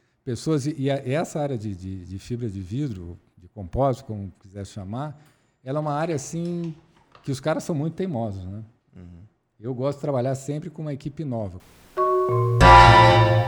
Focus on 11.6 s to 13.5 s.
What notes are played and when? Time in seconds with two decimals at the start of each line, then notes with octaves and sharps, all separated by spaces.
11.97 F#4 D#5 C#6
12.29 A#2 C6
12.61 A#1 F2 C#6 F6 G#6
12.87 A2 G5 A#5 B5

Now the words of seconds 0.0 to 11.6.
pessoas e, e essa área de, de, de fibra de vidro, de compósito, como quiser chamar, ela é uma área assim que os caras são muito teimosos, né? Eu gosto de trabalhar sempre com uma equipe nova.